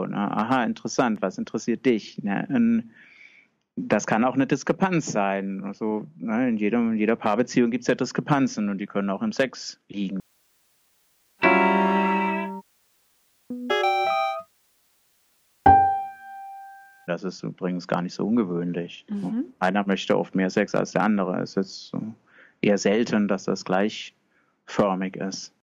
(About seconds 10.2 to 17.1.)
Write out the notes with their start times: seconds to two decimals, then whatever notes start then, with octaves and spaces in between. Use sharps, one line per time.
11.43 F#3 G3 C#4 E4 F4 A#5
13.50 B3
13.70 F#4 G#4 D5 E6
13.83 G5
14.07 E5 D#6
15.66 G5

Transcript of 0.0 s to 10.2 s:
Na, aha, interessant. Was interessiert dich? Na, das kann auch eine Diskrepanz sein. Also ne, in, jedem, in jeder Paarbeziehung gibt es ja Diskrepanzen und die können auch im Sex liegen.